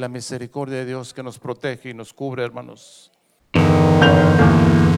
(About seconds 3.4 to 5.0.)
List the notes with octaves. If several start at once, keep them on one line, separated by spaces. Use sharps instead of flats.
E2 G2 D3 D#3
F#1 G6 F7
D#2 E3 A#3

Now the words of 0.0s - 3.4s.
la misericordia de Dios que nos protege y nos cubre, hermanos.